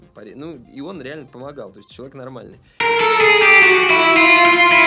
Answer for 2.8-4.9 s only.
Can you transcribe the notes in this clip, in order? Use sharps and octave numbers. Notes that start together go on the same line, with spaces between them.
A#4
A4
G#4
G4
F#4
E4
F4
F4
E4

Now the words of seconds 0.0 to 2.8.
поре- ну, и он реально помогал, то есть человек нормальный.